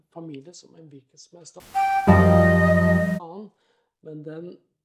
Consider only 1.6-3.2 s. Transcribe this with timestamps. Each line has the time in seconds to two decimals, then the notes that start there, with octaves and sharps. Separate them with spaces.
1.75 G5
2.07 F#2 F3 G3 D#5